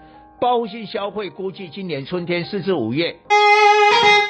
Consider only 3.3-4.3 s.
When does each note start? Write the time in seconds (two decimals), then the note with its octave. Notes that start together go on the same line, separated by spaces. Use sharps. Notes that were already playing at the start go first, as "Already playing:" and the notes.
Already playing: G#4
3.91 A#4
4.03 G#4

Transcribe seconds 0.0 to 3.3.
报复性消费估计今年春天四至五月，